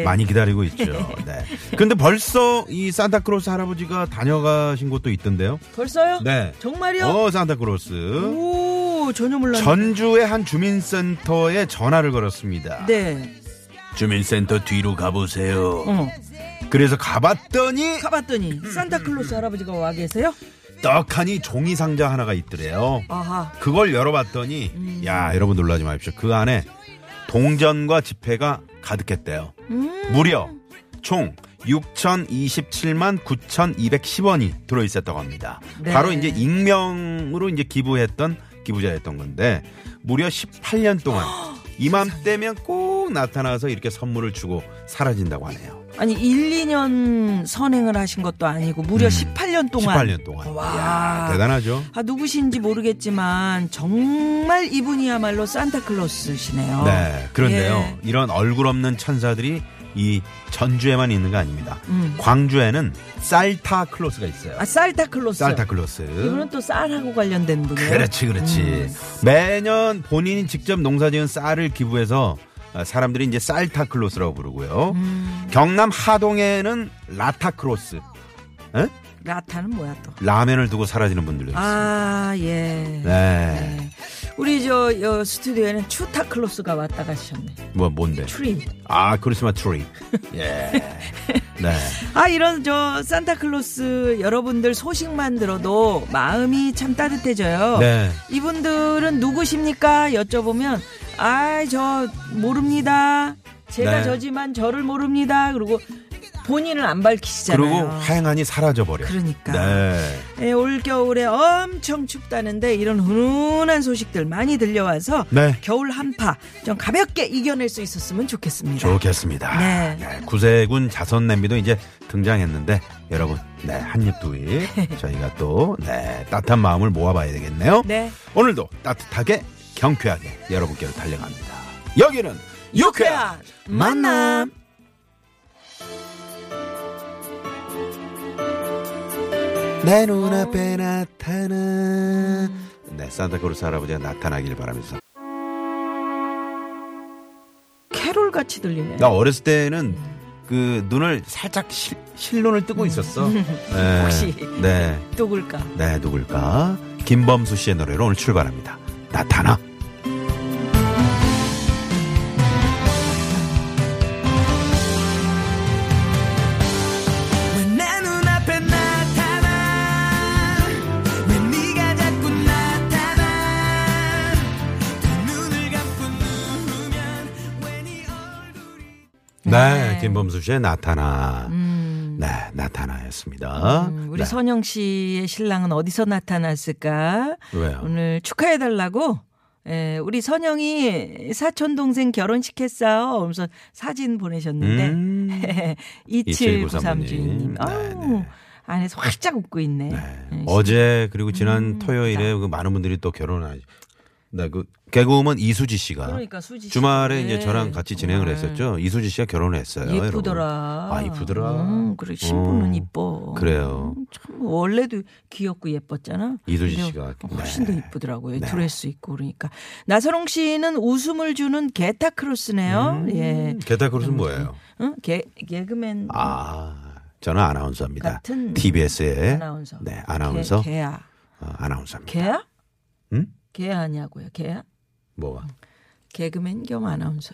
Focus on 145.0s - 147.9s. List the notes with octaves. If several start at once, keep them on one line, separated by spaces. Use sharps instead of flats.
C#4 E4